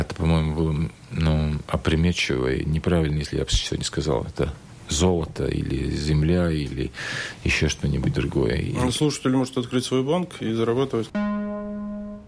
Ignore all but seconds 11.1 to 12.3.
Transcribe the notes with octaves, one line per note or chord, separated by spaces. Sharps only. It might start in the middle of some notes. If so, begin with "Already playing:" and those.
G#3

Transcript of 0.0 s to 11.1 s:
это, по-моему, было ну, опрометчиво и неправильно, если я сегодня сказал это золото или земля или еще что-нибудь другое. Ну, слушатель может открыть свой банк и зарабатывать